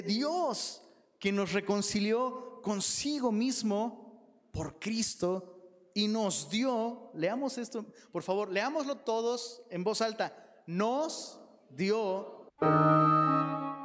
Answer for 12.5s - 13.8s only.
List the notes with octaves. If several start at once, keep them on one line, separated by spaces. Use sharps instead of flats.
D#3 D4 D#5 E6
C#4